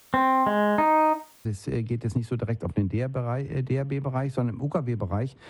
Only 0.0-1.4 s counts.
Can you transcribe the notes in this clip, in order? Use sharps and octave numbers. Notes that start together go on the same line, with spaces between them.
C4
G#3
D#4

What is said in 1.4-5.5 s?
ist, äh, geht jetzt nicht so direkt auf den DRB-Bereich, äh, sondern im UKW-Bereich